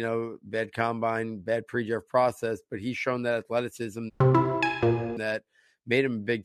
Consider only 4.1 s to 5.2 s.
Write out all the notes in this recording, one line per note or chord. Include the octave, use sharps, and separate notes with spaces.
C3
E4
G#5
A#2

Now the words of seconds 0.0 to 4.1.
know, bad combine, bad pre-draft process, but he's shown that athleticism